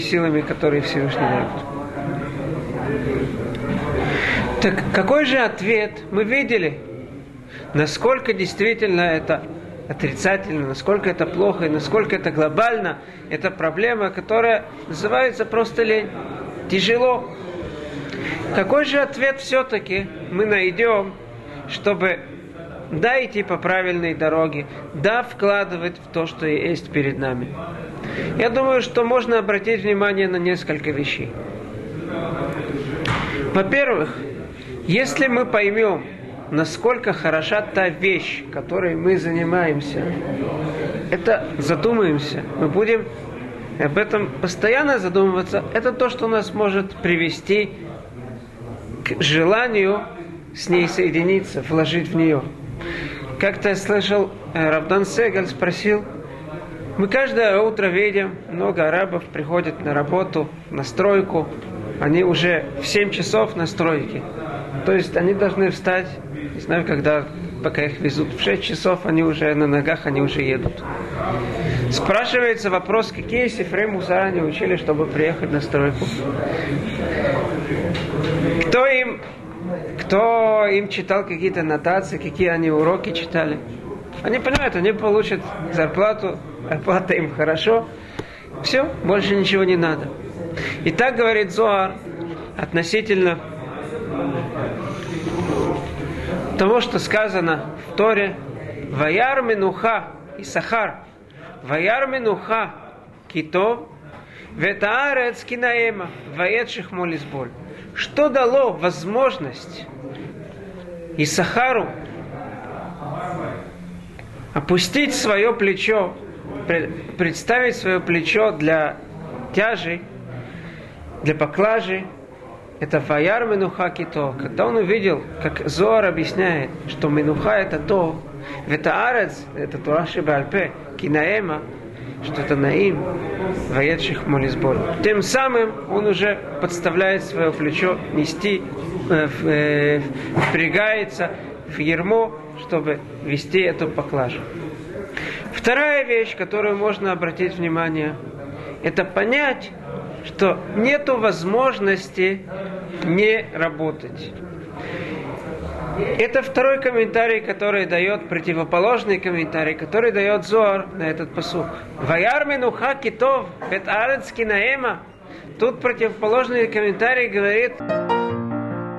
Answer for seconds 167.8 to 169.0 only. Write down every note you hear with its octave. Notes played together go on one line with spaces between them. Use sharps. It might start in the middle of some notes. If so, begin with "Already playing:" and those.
Already playing: A#1
F3 D#5
A#3 A#4 A#5
A#2
A#1
F3